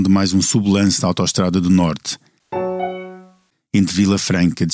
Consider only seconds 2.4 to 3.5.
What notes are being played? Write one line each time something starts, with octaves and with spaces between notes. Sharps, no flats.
F#3 A5
F#5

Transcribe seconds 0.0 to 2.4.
de mais um sublance da Autostrada do Norte,